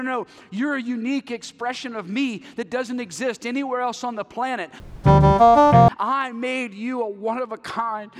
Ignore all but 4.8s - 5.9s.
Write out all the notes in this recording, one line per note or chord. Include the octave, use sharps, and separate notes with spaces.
D2 D3 F3 G3
G3
A#3
D4
C3 F3 A#3